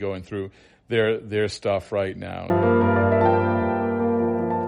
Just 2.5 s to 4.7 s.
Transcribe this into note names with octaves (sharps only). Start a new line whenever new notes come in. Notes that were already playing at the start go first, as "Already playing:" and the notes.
Already playing: G2 F3 E5 F5
A#3
G2 A#4
D5
G2
E5
F3 G5 A5
A#3
G2
A#3
A#3
F3
F3
A5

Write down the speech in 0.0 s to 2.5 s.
going through their, their stuff right now.